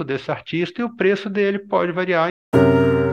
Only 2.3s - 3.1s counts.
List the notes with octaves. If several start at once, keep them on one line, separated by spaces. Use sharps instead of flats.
F#2 C3 A#4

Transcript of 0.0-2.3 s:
desse artista e o preço dele pode variar